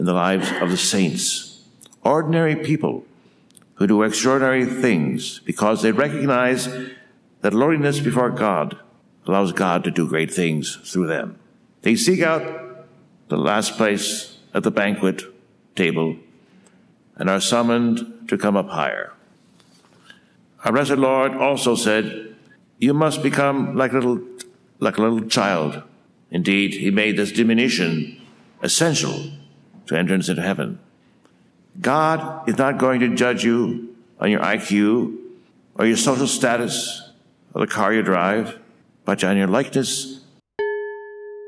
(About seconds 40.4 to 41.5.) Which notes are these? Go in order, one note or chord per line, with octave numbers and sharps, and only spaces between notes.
G#4